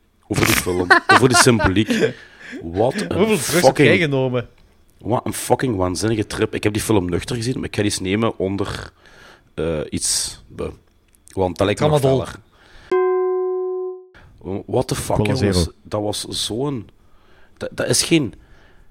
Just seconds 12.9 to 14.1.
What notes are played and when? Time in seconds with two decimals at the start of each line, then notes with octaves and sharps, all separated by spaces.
12.92 F#4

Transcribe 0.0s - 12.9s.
Over die film, over de symboliek. Wat een Hoeveel drugs heb jij fucking, genomen? wat een fucking waanzinnige trip. Ik heb die film nuchter gezien, maar ik ga die eens nemen onder eh, iets. be- Want dat lijkt me nog.